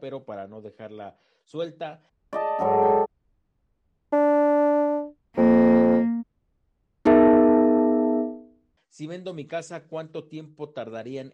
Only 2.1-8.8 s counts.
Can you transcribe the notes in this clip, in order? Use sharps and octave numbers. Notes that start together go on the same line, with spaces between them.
D5 D#5 A5
G#2 F#3 A4 A#5
G5
D4
F2 A#3
B3 D#4 G#4 A#4 E5 A5